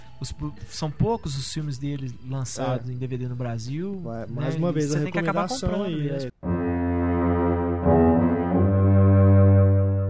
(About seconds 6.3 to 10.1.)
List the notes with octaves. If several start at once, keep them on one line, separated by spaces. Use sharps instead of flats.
F2
E2
F2
G2